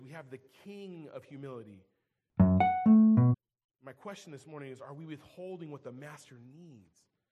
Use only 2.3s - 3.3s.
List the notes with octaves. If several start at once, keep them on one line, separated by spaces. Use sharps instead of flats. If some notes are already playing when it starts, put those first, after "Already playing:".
F#2
F#5
A3
B2